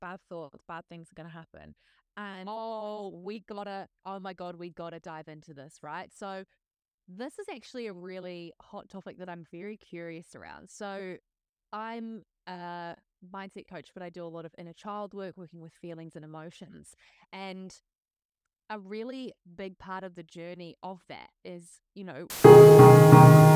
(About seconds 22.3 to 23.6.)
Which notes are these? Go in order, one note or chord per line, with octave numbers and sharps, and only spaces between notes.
D#3 G#4
D#3
D#3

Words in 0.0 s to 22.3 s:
bad thoughts, bad things are going to happen. And oh, we gotta, oh my God, we gotta dive into this, right? So, this is actually a really hot topic that I'm very curious around. So, I'm a mindset coach, but I do a lot of inner child work, working with feelings and emotions. And a really big part of the journey of that is, you know,